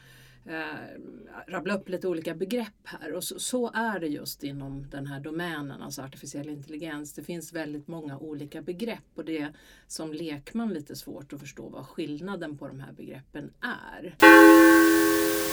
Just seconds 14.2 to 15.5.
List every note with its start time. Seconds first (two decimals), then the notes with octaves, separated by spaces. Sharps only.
14.22 E4 G#4 C5 C#6 G6 A6